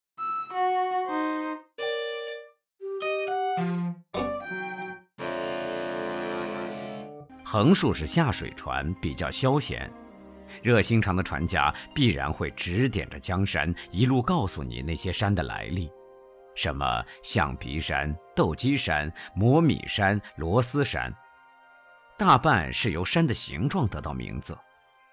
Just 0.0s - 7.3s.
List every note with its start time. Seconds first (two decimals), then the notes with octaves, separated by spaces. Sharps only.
0.19 E6
0.53 F#4
1.06 D#4 C5
1.78 A#4 C#5 D5 G5
2.81 G4
3.02 G4 D#5
3.28 F#5
3.58 F3
4.15 G3 B3 C#4 D5
4.43 F#3 G5
5.20 F2 D3 G#3 F4 C#5 D5 E5